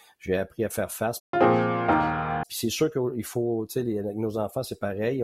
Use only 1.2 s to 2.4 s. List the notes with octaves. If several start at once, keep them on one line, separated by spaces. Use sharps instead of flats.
F4
A#2 F3 C4 G#4
D#2 D#3 A#3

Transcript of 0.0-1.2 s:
J'ai appris à faire face.